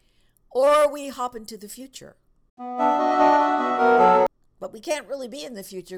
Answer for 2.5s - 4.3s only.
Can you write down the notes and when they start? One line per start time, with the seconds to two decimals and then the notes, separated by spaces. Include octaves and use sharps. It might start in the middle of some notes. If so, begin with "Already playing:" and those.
2.59 B3
2.79 D4 E5
2.99 F#4 D#5
3.10 E5
3.18 D4 D#5
3.38 F#4 E5
3.58 B3 E5
3.78 B3 A#4
3.98 F#3 A4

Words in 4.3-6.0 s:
But we can't really be in the future.